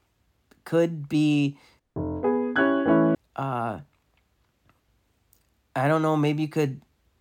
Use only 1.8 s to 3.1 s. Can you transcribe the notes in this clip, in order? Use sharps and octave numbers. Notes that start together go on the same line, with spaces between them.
F1
B3 G#4
C#4 E4 G4 F#6 G#6
E3 A3 C#4 E4